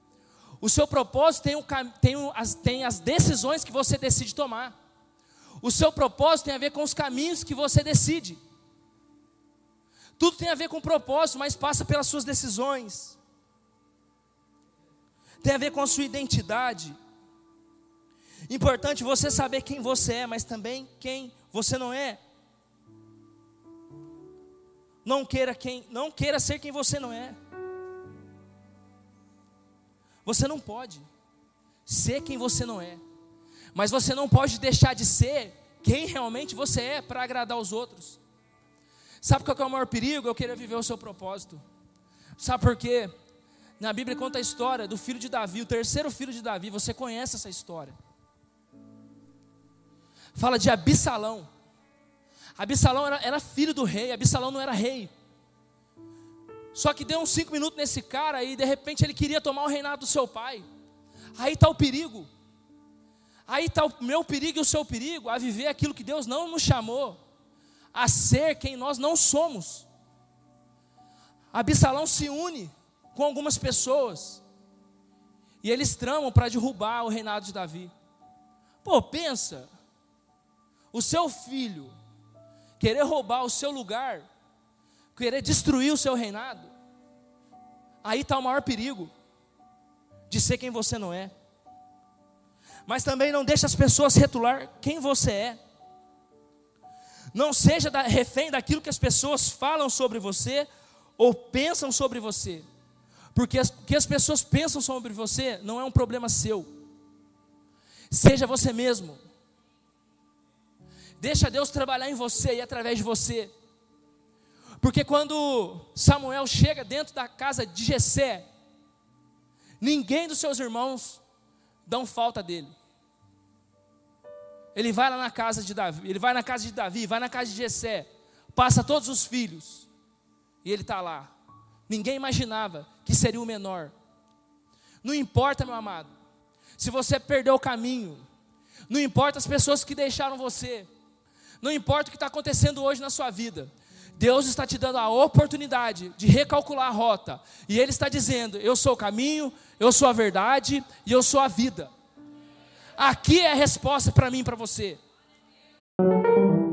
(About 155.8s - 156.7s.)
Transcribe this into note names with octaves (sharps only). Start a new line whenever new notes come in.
F#3
A4
A#4
G3
E3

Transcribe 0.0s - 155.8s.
O seu propósito tem, um, tem, as, tem as decisões que você decide tomar. O seu propósito tem a ver com os caminhos que você decide. Tudo tem a ver com propósito, mas passa pelas suas decisões tem a ver com a sua identidade. Importante você saber quem você é, mas também quem você não é. Não queira quem, não queira ser quem você não é. Você não pode ser quem você não é. Mas você não pode deixar de ser quem realmente você é para agradar os outros. Sabe qual é o maior perigo? Eu querer viver o seu propósito. Sabe por quê? Na Bíblia conta a história do filho de Davi, o terceiro filho de Davi. Você conhece essa história? Fala de Absalão. Absalão era, era filho do rei, Absalão não era rei. Só que deu uns cinco minutos nesse cara e de repente ele queria tomar o reinado do seu pai. Aí está o perigo. Aí está o meu perigo e o seu perigo a viver aquilo que Deus não nos chamou, a ser quem nós não somos. Absalão se une com algumas pessoas e eles tramam para derrubar o reinado de Davi. Pô, pensa, o seu filho querer roubar o seu lugar, querer destruir o seu reinado, aí está o maior perigo de ser quem você não é. Mas também não deixe as pessoas retular quem você é. Não seja refém daquilo que as pessoas falam sobre você ou pensam sobre você. Porque o que as pessoas pensam sobre você não é um problema seu. Seja você mesmo. Deixa Deus trabalhar em você e através de você. Porque quando Samuel chega dentro da casa de Jessé, ninguém dos seus irmãos dão falta dele. Ele vai lá na casa de Davi, ele vai na casa de Davi, vai na casa de Jessé, passa todos os filhos, e ele está lá. Ninguém imaginava que seria o menor. Não importa, meu amado, se você perdeu o caminho, não importa as pessoas que deixaram você, não importa o que está acontecendo hoje na sua vida, Deus está te dando a oportunidade de recalcular a rota, e Ele está dizendo: Eu sou o caminho, eu sou a verdade e eu sou a vida. Aqui é a resposta para mim e para você.